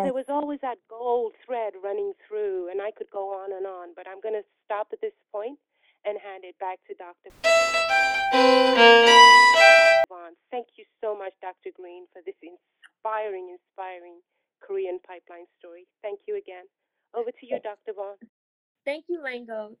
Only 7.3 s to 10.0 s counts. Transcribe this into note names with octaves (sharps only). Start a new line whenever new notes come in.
E5
G5
C4 B4
A#3
B5
E5 G5